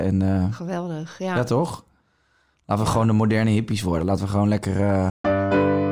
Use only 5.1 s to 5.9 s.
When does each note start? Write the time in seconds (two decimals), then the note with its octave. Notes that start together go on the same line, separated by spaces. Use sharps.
5.24 G2 D5
5.51 D3 G3 B4